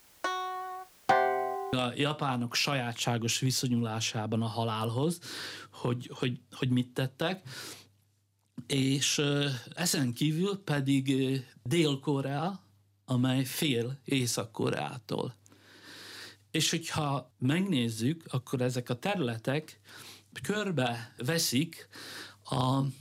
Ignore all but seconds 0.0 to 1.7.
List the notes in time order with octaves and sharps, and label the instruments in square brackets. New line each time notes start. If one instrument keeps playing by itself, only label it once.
[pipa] F#4
[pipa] C3 [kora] G4 [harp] F#5 C6